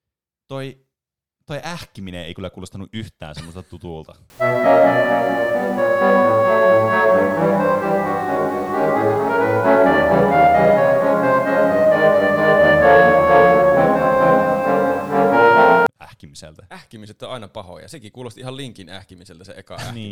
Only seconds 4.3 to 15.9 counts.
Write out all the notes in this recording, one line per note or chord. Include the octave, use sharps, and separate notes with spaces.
B2 E5
E5
F#3 A#3 C#4 D#5
B2 D5
F#3 A#3 C#4
A#2
G3 B3
A#2 C#5
G3 B3
A2
F#3 A3
A2
F#3 A3
G2
E3
G3
G2 C5
E3 G3 G4
G2 F#4
D#3 G#3 C#4
G2 F#4
D#3 G#3 C#4 G4
A2 G#4
G#4
F#3 A3 C#4
A#4
A2 B4
F#3 A3 C#4
D#2 D5
C#3 E3 G3
D#2 F5
C#3 E3 G3 D#5
C3 C#5
F3 G#3 C#4
C3 C5
F3 G#3 C#4 D#5
G2 D#5
D#3 G#3 D5
G2 D5
D#3 G#3 D5
D#2 D5
D3 F3 A#3 C#5
D#2
D3 F3 A#3
D2
C#3 E3 G#3 C4
D2 C5
C#3 E3 G#3 C4
G2
D3 G3 A#3 C#4
G2
D3 G3 A#3 C#4
A#2 A#4
F3 A3 C4